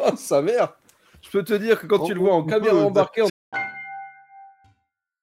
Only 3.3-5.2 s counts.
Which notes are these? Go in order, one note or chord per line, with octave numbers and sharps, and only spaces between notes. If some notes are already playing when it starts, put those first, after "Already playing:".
G5 F#6 C7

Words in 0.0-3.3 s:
oh, sa mère Je peux te dire que quand tu le vois en Oh, caméra oh, embarquée en